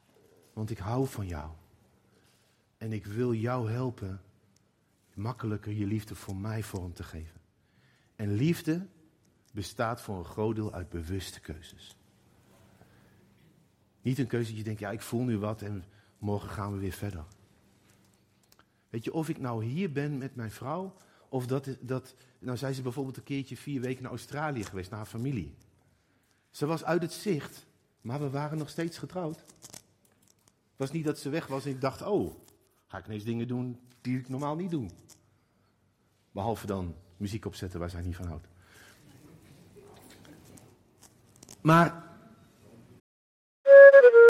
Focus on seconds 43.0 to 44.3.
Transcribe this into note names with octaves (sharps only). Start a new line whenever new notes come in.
C#5
C#5
B4
A#4